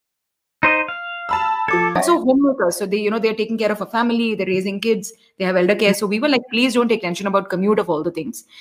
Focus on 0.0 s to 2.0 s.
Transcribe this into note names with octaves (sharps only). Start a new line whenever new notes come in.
D#4 C5 D#5
F5
A5 B5 E6
F3 A4 D6 G#6